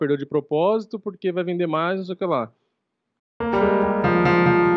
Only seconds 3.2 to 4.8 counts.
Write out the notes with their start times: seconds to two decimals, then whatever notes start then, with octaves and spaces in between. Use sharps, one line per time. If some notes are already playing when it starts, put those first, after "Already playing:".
3.40 A#3
3.53 G3
3.61 G#3
3.83 G3
4.04 F3
4.25 F3
4.46 F3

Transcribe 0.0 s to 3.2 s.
perdeu de propósito porque vai vender mais, não sei o que lá.